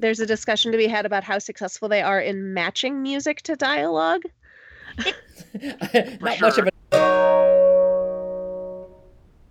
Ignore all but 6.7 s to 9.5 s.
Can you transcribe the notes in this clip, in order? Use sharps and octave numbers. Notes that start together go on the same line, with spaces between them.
F#3 D#4 A#4 C#5